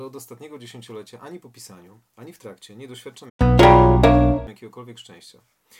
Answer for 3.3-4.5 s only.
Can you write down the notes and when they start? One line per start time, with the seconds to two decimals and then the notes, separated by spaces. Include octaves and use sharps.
3.41 B1 B3
3.59 F#3 G3 F4 G#4 C#5
4.03 A#3 D4 C#5 E5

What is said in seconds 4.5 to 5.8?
jakiegokolwiek szczęścia.